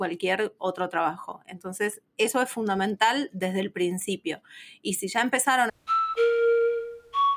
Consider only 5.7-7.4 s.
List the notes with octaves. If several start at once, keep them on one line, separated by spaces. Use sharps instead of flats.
E6
A#4
C#6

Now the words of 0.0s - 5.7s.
cualquier otro trabajo. Entonces, eso es fundamental desde el principio. Y si ya empezaron